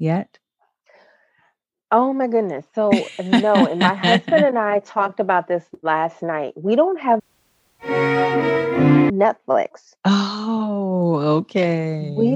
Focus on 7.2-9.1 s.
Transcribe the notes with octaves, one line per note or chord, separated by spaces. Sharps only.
C#3 C#4 F#4 A#4
B3 E4 A#4
D3 C4 F4